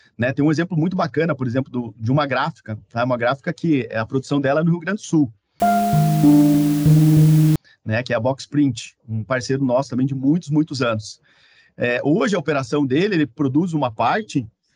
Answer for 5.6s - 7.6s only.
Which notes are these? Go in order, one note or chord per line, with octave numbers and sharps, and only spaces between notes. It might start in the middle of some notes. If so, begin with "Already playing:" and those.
G#3 F5
D#3
D4
D4
D#3
D#3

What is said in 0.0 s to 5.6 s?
Né? Tem um exemplo muito bacana, por exemplo, do, de uma gráfica, tá? uma gráfica que a produção dela é no Rio Grande do Sul,